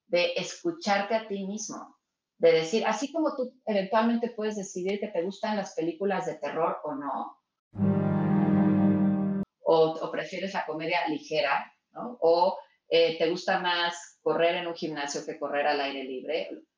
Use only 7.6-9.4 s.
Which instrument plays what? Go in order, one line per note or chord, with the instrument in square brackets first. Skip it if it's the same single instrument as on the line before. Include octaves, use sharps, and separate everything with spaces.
[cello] G#2 [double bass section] D#3 F3 G3